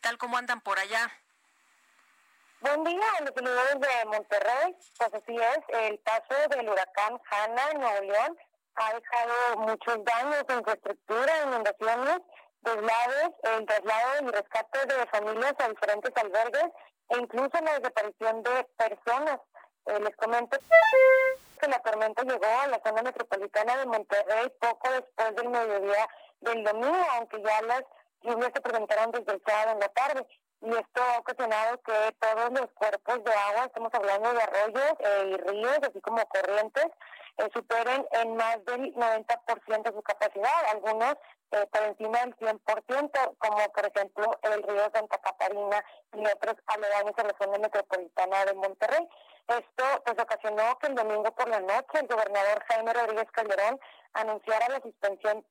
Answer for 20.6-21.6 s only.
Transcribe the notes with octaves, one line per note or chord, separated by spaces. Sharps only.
E5
A5
C5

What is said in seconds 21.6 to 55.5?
que la tormenta llegó a la zona metropolitana de Monterrey poco después del mediodía del domingo, aunque ya las lluvias se presentaron desde el sábado en la tarde. Y esto ha ocasionado que todos los cuerpos de agua, estamos hablando de arroyos eh, y ríos, así como corrientes, eh, superen en más del 90% su capacidad, algunos eh, por encima del 100%, como por ejemplo el río Santa Catarina y otros aledaños a la zona metropolitana de Monterrey. Esto pues ocasionó que el domingo por la noche el gobernador Jaime Rodríguez Calderón anunciara la suspensión